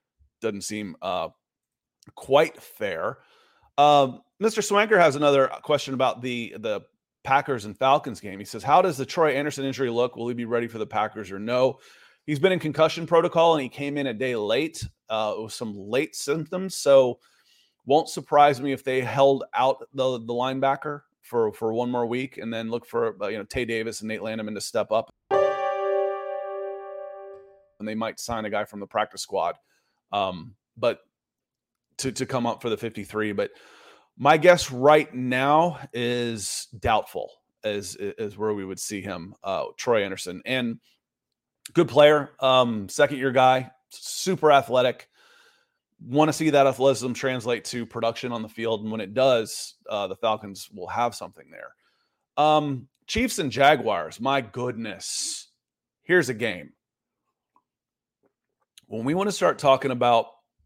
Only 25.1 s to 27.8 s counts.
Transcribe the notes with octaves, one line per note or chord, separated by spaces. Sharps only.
G4 C#5 D5